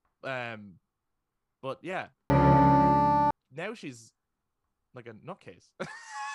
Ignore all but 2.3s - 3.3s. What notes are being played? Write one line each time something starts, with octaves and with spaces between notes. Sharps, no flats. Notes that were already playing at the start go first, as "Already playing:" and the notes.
Already playing: C#2 C#3 F3 D4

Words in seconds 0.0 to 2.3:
um but yeah